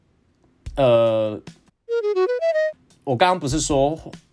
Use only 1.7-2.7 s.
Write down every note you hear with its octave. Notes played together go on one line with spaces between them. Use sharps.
A#4
G#4
F#4
B4
E5
D#5